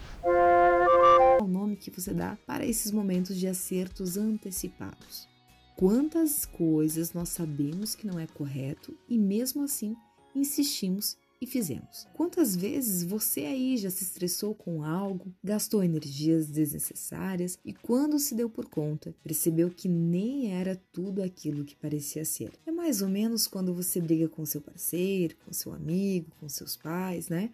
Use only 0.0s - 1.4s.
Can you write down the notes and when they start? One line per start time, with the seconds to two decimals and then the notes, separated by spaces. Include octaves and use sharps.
0.22 F4 C5 F5
0.85 F4 C5 D6
0.97 C6
1.01 D6
1.18 G5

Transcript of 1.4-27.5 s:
o nome que você dá para esses momentos de acertos antecipados. Quantas coisas nós sabemos que não é correto e mesmo assim insistimos e fizemos. Quantas vezes você aí já se estressou com algo, gastou energias desnecessárias e quando se deu por conta, percebeu que nem era tudo aquilo que parecia ser? É mais ou menos quando você briga com seu parceiro, com seu amigo, com seus pais, né?